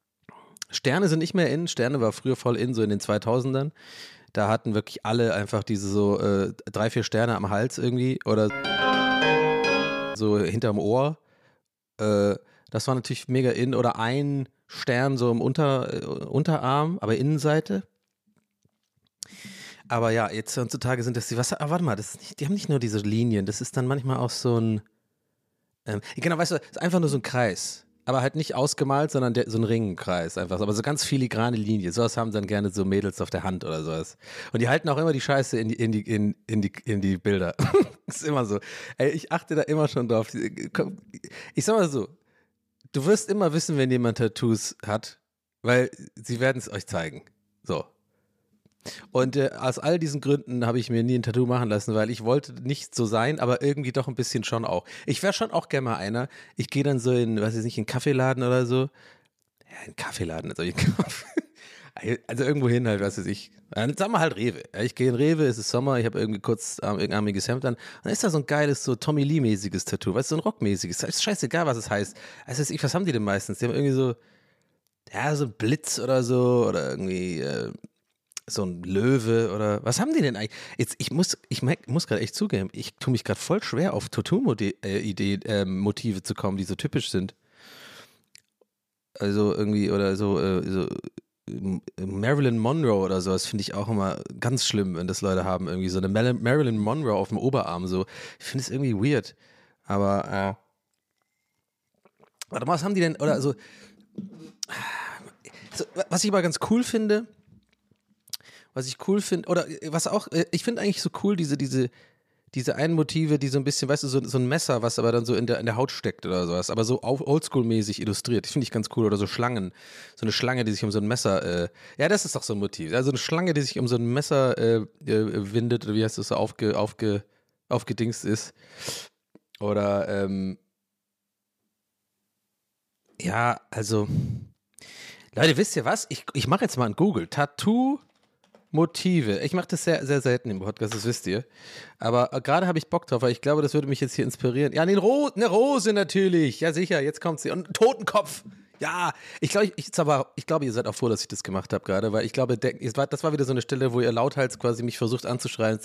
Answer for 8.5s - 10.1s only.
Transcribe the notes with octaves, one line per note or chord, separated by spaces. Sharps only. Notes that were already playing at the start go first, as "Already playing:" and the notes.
Already playing: C#3 F5
G5
G#3 C4
G5
G5
D#3 G#5
G#3 C#4 G#5